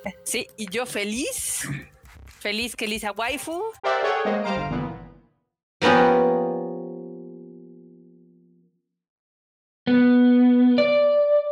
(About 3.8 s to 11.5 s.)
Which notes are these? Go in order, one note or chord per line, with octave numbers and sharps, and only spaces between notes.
G4 A#4 C5 D5 E5 F#5
G#4 A4 C#5 F#5 G5
G#3 A#3 C5 D#5
G3 C5 F5 A#5 D7
G1
G1 A#2 E3 B3
F3 A#3 B3 C#4 G4
B3
D5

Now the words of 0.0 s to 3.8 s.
Sí, y yo feliz, feliz que Lisa Waifu